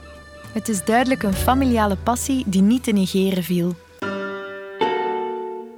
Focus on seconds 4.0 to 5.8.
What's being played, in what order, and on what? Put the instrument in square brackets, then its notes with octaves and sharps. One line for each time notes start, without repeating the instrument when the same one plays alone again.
[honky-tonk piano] G3 F6
[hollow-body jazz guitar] A#3 F#4 A4